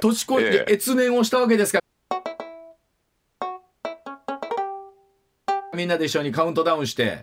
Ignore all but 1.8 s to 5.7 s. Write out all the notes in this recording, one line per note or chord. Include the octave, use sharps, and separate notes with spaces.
F#4
E4
E4
F#4
E4
C#4
C#4
E4
A#4
G4
G4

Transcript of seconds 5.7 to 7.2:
みんなで一緒にカウントダウンして。